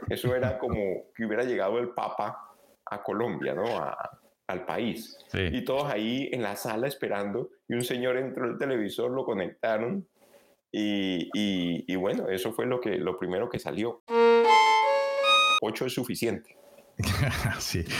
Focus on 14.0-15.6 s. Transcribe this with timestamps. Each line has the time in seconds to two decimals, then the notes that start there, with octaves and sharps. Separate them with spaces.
14.11 A#3
14.48 A4 C6
14.84 C#5
15.25 D#6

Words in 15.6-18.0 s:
Ocho es suficiente. sí,